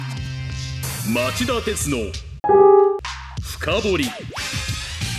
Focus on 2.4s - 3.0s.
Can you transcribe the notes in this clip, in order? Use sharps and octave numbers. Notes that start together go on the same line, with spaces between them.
G4 G#4 G#5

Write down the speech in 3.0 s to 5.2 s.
深掘り。